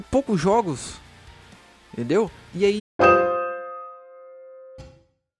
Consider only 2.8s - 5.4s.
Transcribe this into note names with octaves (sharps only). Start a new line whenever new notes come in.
F4 C5 D#6 G6 E7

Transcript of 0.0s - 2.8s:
poucos jogos. Entendeu? E aí,